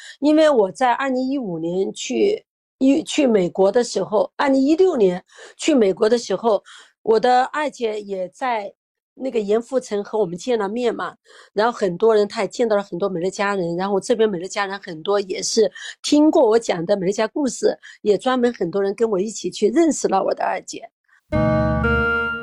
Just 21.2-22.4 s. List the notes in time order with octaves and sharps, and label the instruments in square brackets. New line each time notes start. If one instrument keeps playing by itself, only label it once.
[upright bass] D2 B2 [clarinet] E3 [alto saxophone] D#4
[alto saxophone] A#3 [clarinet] F6